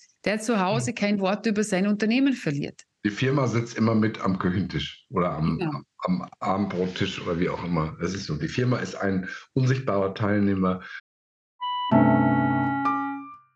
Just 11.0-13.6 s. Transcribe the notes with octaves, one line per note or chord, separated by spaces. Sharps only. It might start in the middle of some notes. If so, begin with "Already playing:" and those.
B5
G2 C3 A3 C#4
D6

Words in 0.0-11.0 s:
der zu Hause hm. kein Wort über sein Unternehmen verliert. Die Firma sitzt immer mit am Küchentisch oder am, genau. am Abendbrottisch oder wie auch immer. Das ist so. Die Firma ist ein unsichtbarer Teilnehmer,